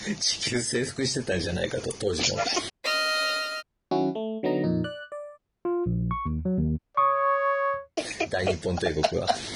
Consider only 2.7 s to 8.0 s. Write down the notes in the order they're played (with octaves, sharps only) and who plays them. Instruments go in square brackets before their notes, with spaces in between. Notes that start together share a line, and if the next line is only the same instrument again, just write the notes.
[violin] D#5 F6
[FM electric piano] D#3 F#3 C#4 E4 F#4
A3
D3 F#3 B3 D#4 A#5
F2 A#2 D#4
D5 F#6
D5
[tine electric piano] F4
A#1
C#6
D#2
F#3
D#2
[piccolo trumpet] C#5 [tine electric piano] C#6 D#6